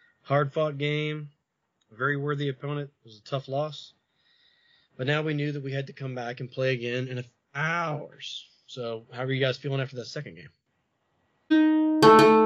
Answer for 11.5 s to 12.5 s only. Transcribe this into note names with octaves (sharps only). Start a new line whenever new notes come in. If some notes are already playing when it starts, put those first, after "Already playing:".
Already playing: D#4
A3
A3